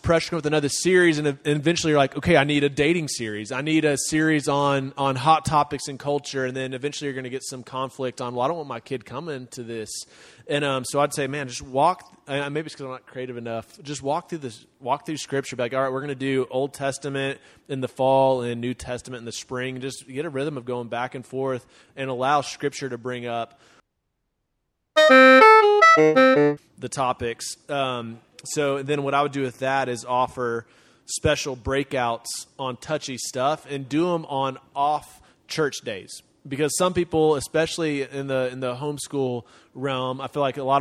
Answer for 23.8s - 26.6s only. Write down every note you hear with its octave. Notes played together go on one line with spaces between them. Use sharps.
D#5
C4
A4
G#4
E5
D#3
C4
D3